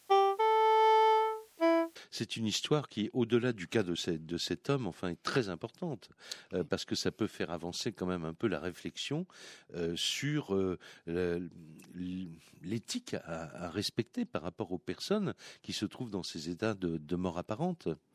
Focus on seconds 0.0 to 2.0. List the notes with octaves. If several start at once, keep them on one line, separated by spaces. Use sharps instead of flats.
G4
A4
E4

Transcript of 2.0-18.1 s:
C'est une histoire qui, au-delà du cas de, cette- de cet homme, enfin, est très importante, euh, parce que ça peut faire avancer quand même un peu la réflexion euh, sur l'éthique à, à respecter par rapport aux personnes qui se trouvent dans ces états de, de mort apparente.